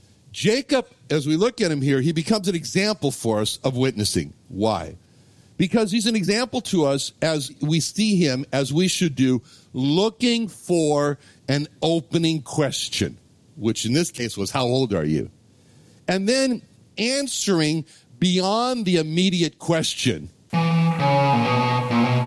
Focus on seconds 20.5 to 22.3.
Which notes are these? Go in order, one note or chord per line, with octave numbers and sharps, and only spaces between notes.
E3
C#3
A#2
B2
A#2
B2